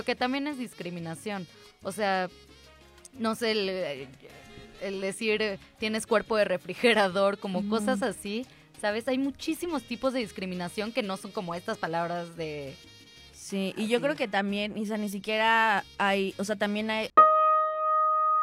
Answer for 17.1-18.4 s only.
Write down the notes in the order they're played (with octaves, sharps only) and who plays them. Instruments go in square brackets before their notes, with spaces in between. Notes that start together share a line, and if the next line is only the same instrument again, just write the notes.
[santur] D#5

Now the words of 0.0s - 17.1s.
que también es discriminación. O sea, no sé, el, el decir tienes cuerpo de refrigerador, como cosas así, ¿sabes? Hay muchísimos tipos de discriminación que no son como estas palabras de... Sí, y yo creo que también, o sea, ni siquiera hay, o sea, también hay-